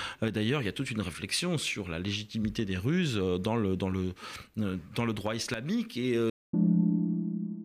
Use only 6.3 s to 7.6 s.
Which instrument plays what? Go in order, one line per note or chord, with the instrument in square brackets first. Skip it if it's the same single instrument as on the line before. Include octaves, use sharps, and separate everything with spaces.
[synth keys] F3 G#3 A3 D4 E4